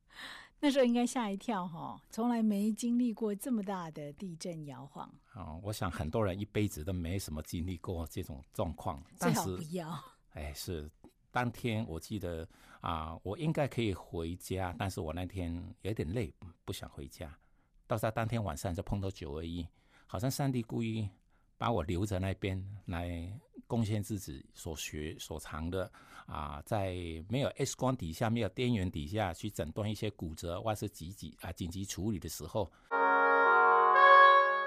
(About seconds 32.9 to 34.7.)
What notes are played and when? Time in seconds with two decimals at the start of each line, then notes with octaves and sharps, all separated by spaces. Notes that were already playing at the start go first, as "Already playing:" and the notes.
Already playing: G#3 C#4 F#4 A#4
33.44 G#3 F#4
33.94 C#5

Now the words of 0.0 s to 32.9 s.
那时候应该吓一跳哈，从来没经历过这么大的地震摇晃。哦，我想很多人一辈子都没什么经历过这种状况。最好不要。哎，是当天我记得啊，我应该可以回家，但是我那天有点累，不想回家。到他当天晚上就碰到九二一，好像上帝故意把我留在那边来贡献自己所学所长的啊，在 没有 X 光底下、没有电源底下去诊断一些骨折或是急急啊紧急处理的时候，